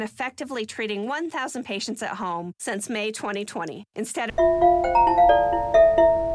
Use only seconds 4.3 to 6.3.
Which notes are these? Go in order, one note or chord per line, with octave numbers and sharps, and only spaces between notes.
F4 E5
F4 F5
C5 G5
A#5
E4 A5
F5
A4 D5
E4
A4 E5
E4 E5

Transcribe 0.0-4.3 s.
effectively treating 1,000 patients at home since May 2020, instead